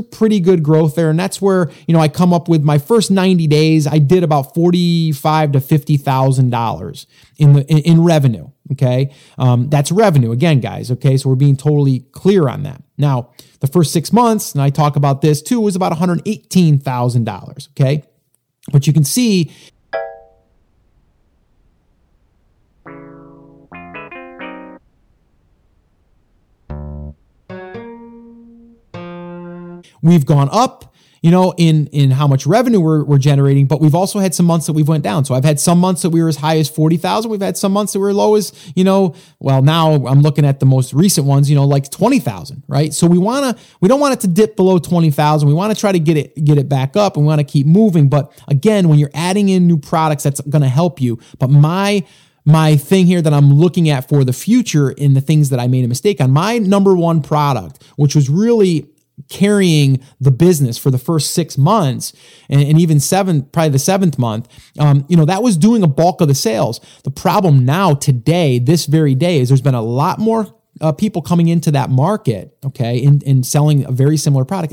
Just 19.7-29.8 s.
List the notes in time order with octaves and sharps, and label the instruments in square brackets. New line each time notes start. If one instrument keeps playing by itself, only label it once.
[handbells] A#4 C#5 E5 G5 G#6
[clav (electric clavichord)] C#3 E3
F2 F4
D3 G#3 B4 E5
C4 F4
F#3 C4 D#4 A#4 D5 D#5
[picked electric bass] D2
[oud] F#3
A#3
F3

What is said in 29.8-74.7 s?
we've gone up you know, in in how much revenue we're, we're generating, but we've also had some months that we've went down. So I've had some months that we were as high as 40,000. We've had some months that we were low as, you know, well, now I'm looking at the most recent ones, you know, like 20,000, right? So we want to, we don't want it to dip below 20,000. We want to try to get it, get it back up and we want to keep moving. But again, when you're adding in new products, that's going to help you. But my, my thing here that I'm looking at for the future in the things that I made a mistake on. My number one product, which was really carrying the business for the first six months and, and even seven, probably the seventh month, um, you know, that was doing a bulk of the sales. The problem now, today, this very day, is there's been a lot more uh, people coming into that market, okay, and, and selling a very similar product.